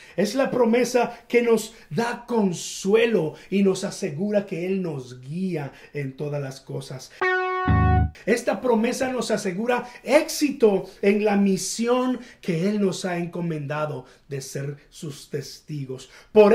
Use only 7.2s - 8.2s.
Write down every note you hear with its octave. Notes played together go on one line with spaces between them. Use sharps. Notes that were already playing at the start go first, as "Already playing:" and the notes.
F#4
D#2 G#2 C#4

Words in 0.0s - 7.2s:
Es la promesa que nos da consuelo y nos asegura que Él nos guía en todas las cosas.